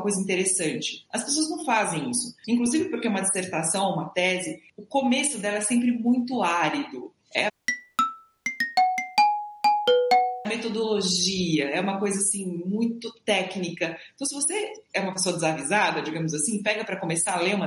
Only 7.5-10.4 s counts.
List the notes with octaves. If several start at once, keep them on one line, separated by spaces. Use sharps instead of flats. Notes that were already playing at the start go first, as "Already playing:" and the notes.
B6
E6
C7
A#6
F#5
C7
G#5
G#5
B4
F#5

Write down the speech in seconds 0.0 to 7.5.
coisa interessante. As pessoas não fazem isso. Inclusive porque uma dissertação, uma tese, o começo dela é sempre muito árido é a